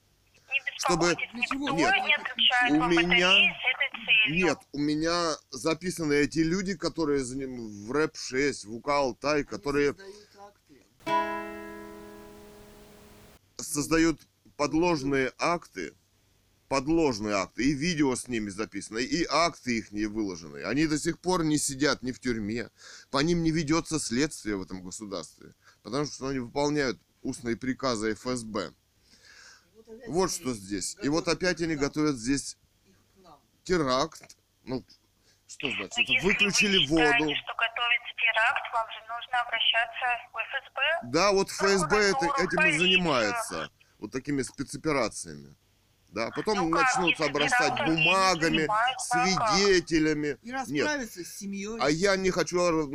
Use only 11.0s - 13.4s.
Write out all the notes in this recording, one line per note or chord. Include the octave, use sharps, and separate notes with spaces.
G#3 E4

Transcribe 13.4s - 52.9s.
создают подложные акты, подложные акты, и видео с ними записано, и акты их не выложены. Они до сих пор не сидят ни в тюрьме, по ним не ведется следствие в этом государстве, потому что они выполняют устные приказы ФСБ. Вот, Вот что здесь. И вот опять они готовят здесь теракт. Ну, что значит? Если выключили вы считаете, воду. что готовится теракт, вам же нужно обращаться в ФСБ. Да, вот ФСБ это, этим и занимается. Вот такими спецоперациями. Да, потом Ну как, начнут если обрастать не бумагами, а как? свидетелями. И Нет, расправиться с семьей. а я не хочу